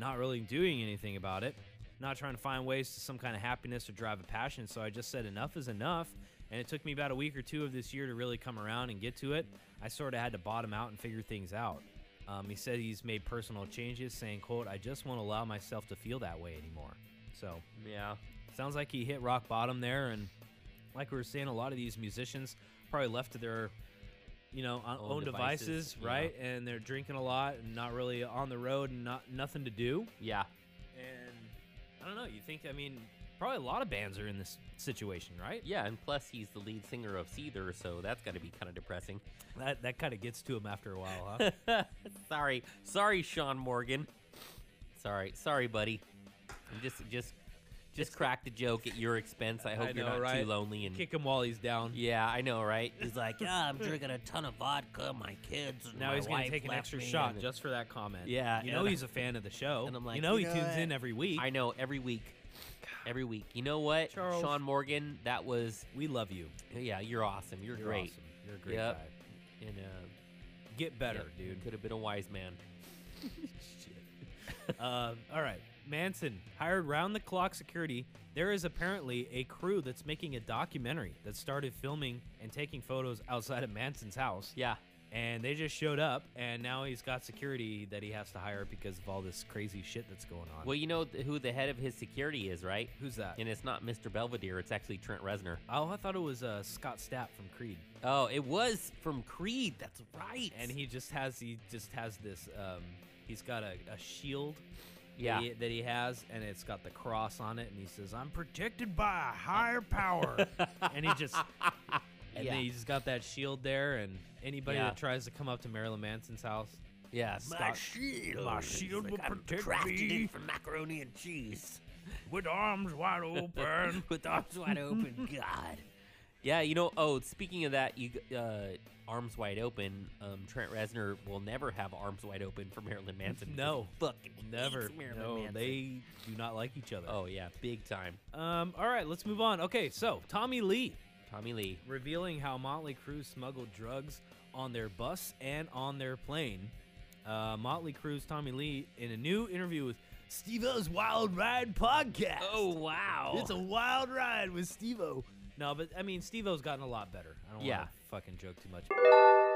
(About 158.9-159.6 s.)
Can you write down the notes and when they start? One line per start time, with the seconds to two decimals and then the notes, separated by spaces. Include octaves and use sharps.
158.91 G4
158.98 B4
159.05 D#5
159.12 A5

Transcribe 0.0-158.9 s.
not really doing anything about it, not trying to find ways to some kind of happiness or drive a passion. So I just said enough is enough. And it took me about a week or two of this year to really come around and get to it. I sort of had to bottom out and figure things out. Um, he said he's made personal changes, saying, "quote I just won't allow myself to feel that way anymore." So Yeah. sounds like he hit rock bottom there, and like we were saying, a lot of these musicians probably left to their, you know, own, own devices, devices, yeah. right? And they're drinking a lot and not really on the road and not nothing to do. Yeah. And I don't know. You think? I mean, probably a lot of bands are in this situation, right? Yeah, and plus he's the lead singer of Seether, so that's got to be kind of depressing. That that kind of gets to him after a while, huh? sorry, sorry, Shaun Morgan. Sorry, sorry, buddy. I'm just, just, just cracked a joke at your expense. I hope I you're not right? too lonely and. Kick him while he's down. Yeah, I know, right? He's like, yeah, I'm drinking a ton of vodka. My kids. Now my he's gonna take an extra shot just for that comment. Yeah, you know he's a fan of the show. and I'm like, you know you he know tunes what? in every week. I know every week, every week. You know what, Charles. Shaun Morgan? That was, we love you. yeah, you're awesome. You're, You're great. awesome. You're a great Yep. guy. And uh, Get better, yeah, dude. Could have been a wise man. Um, all right. Manson hired round the clock security. There is apparently a crew that's making a documentary that started filming and taking photos outside of Manson's house. Yeah. And they just showed up, and now he's got security that he has to hire because of all this crazy shit that's going on. Well, you know th- who the head of his security is, right? Who's that? And it's not Mr. Belvedere. It's actually Trent Reznor. oh, I thought it was uh, Scott Stapp from Creed. Oh, it was from Creed. That's right. And he just has he just has this. Um, he's got a, a shield. Yeah. That he, that he has, and it's got the cross on it, and he says, "I'm protected by a higher power," and he just. And Yeah. then he's got that shield there, and anybody Yeah. that tries to come up to Marilyn Manson's house, yeah, Scott- shield. my shield will protect crafted me. from macaroni and cheese. with arms wide open. with arms wide open. God. Yeah, you know. Oh, speaking of that, you uh, arms wide open. Um, Trent Reznor will never have arms wide open for Marilyn Manson. No. he fucking Never. Marilyn No, Manson. they do not like each other. Oh yeah, big time. Um. All right, let's move on. Okay, so Tommy Lee Tommy Lee. revealing how Motley Crue smuggled drugs on their bus and on their plane. Uh, Motley Crue's Tommy Lee in a new interview with Steve-O's Wild Ride podcast. Oh wow. It's a wild ride with Steve-O. No, but I mean, Steve-O's gotten a lot better. I don't Yeah. want to fucking joke too much